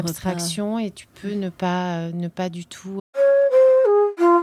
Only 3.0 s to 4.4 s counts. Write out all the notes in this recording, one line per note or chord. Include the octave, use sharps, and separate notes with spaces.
C#5
C5
G#4
F4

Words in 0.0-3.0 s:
abstraction et tu peux ne pas, euh, ne pas du tout.